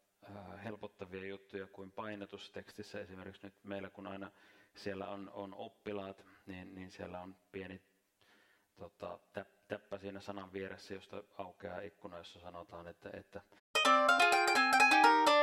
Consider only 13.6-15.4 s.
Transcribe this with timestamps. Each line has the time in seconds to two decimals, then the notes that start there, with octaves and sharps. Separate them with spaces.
13.75 D#5
13.85 C4 D5
14.09 F5
14.20 F4 G#4
14.32 G5
14.47 G5
14.55 C4 G#5
14.73 G5
14.80 G#5
14.91 D#4 G4
15.04 A#4
15.26 D4 D5